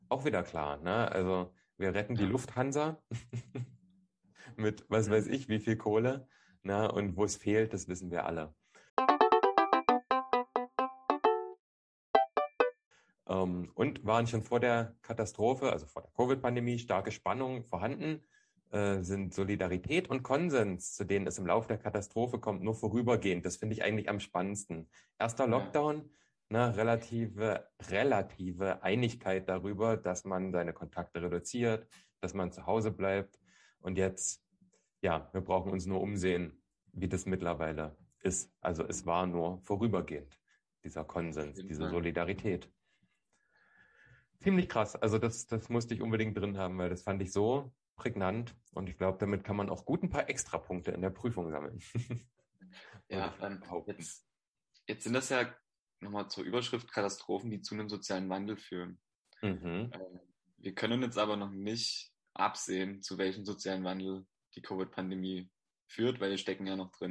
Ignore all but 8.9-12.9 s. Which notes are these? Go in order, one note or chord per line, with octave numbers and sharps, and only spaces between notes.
C4
D4 F#4
F#4 A4
F#4 A4
G4 B4
E4 G4
C4 E4
B3 D4
C4
B3
B3
C4
D4 F#4
F#4 A4
E5 G5
D5 F#5
B4 D5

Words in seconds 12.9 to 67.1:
Ähm, und waren schon vor der Katastrophe, also vor der Covid-Pandemie, starke Spannungen vorhanden, äh, sind Solidarität und Konsens, zu denen es im Laufe der Katastrophe kommt, nur vorübergehend. Das finde ich eigentlich am spannendsten. Erster Lockdown, ne, relative, relative Einigkeit darüber, dass man seine Kontakte reduziert, dass man zu Hause bleibt. Und jetzt, ja, wir brauchen uns nur umsehen, wie das mittlerweile ist. Also es war nur vorübergehend, dieser Konsens, diese Solidarität. Ziemlich krass. Also das, das musste ich unbedingt drin haben, weil das fand ich so prägnant. Und ich glaube, damit kann man auch gut ein paar Extrapunkte in der Prüfung sammeln. ja, ähm, jetzt, jetzt sind das ja nochmal zur Überschrift Katastrophen, die zu einem sozialen Wandel führen. Mhm. Ähm, wir können jetzt aber noch nicht absehen, zu welchem sozialen Wandel die Covid-Pandemie führt, weil wir stecken ja noch drin.